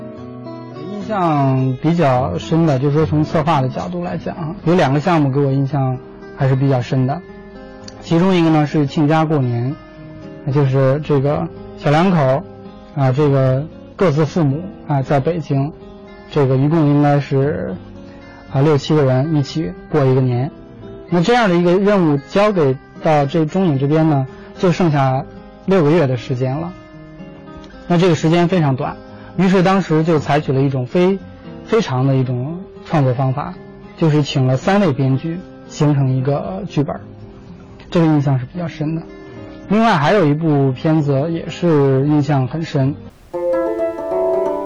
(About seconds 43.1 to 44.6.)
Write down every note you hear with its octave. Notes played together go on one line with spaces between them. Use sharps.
F3
E4
A4
E5
D4
F#3
G3
D4